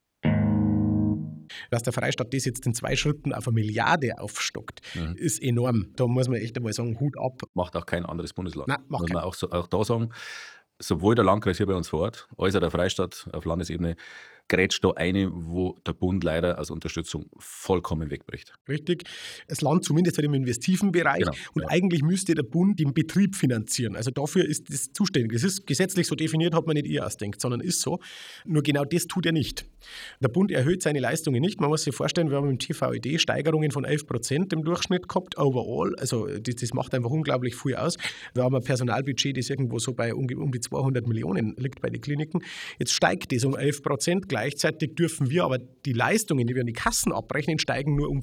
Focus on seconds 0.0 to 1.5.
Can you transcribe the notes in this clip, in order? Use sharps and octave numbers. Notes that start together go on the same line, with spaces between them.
D#2 G#2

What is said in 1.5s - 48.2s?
dass der Freistaat das jetzt in zwei Schritten auf eine Milliarde aufstockt, mhm. ist enorm. Da muss man echt einmal sagen, Hut ab. Macht auch kein anderes Bundesland. Nein, macht muss man auch, so, auch da sagen, sowohl der Landkreis hier bei uns vor Ort, als auch der Freistaat auf Landesebene grätscht da eine, wo der Bund leider als Unterstützung vollkommen wegbricht. Richtig. Das Land zumindest halt im investiven Bereich. Genau, und ja. eigentlich müsste der Bund den Betrieb finanzieren. Also dafür ist das zuständig. Das ist gesetzlich so definiert, hat man nicht ihr ausdenkt, sondern ist so. Nur genau das tut er nicht. Der Bund erhöht seine Leistungen nicht. Man muss sich vorstellen, wir haben im TVED Steigerungen von 11 Prozent im Durchschnitt gehabt, overall. Also das, das, macht einfach unglaublich viel aus. Wir haben ein Personalbudget, das irgendwo so bei um, um die 200 Millionen liegt bei den Kliniken. Jetzt steigt das um 11 Prozent. Gleichzeitig dürfen wir aber die Leistungen, die wir in die Kassen abrechnen, steigen nur um